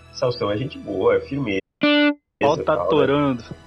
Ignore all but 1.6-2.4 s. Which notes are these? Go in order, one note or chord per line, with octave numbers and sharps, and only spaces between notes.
D4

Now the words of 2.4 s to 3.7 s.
Pau tá torando. Né?